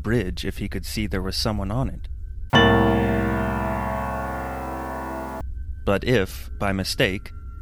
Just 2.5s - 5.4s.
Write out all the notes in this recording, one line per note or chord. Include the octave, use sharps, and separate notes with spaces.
C2 A2 A#3 A6 F#7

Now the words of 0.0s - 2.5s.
bridge if he could see there was someone on it.